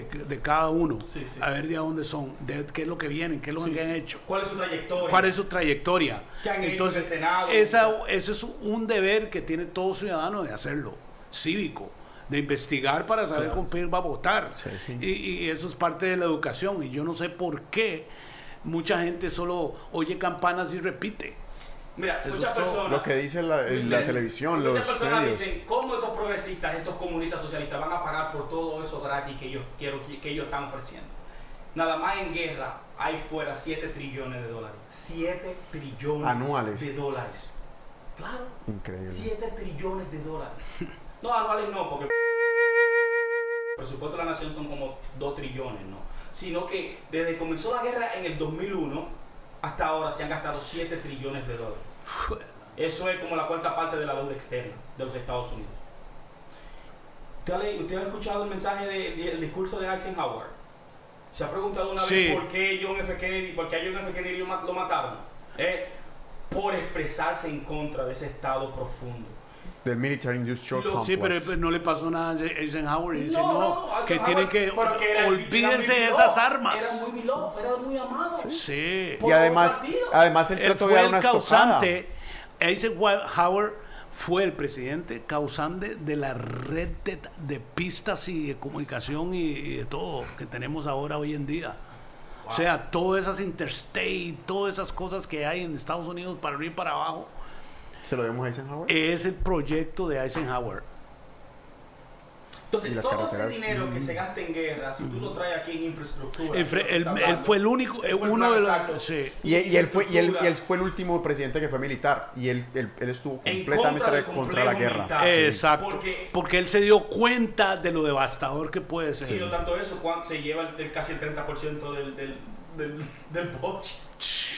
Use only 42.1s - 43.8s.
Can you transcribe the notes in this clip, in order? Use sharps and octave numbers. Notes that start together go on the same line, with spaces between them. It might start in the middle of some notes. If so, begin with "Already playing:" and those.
Already playing: A#4